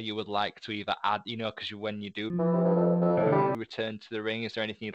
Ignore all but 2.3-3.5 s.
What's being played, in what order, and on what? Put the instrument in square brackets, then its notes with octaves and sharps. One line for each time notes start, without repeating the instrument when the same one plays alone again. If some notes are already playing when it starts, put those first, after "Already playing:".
Already playing: [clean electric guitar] F3
[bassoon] E3
C3
G2
F2
F2
[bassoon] A2 [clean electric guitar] E3
[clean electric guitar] D3
[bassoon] G3
[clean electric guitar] C3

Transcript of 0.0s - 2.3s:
you would like to either add you know because you, when you do